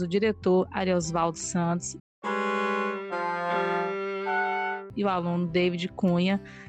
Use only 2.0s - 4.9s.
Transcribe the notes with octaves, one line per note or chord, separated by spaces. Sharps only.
G3 G#3 B4 C#5
F3
G3
A4 F#5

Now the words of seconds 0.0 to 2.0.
o diretor Ariosvaldo Santos